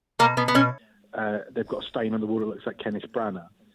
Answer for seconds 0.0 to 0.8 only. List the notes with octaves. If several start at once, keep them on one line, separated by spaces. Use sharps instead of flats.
B2 A#3
B2 B3
B3
B2 C#4